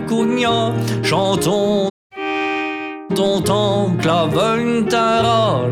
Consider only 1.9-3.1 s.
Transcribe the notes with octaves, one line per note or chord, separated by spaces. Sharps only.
D#4 G4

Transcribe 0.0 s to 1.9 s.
cugna. Chantons